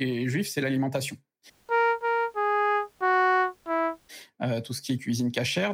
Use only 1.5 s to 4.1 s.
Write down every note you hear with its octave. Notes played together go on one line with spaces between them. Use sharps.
A#4
A#4
G#4
F#4
E4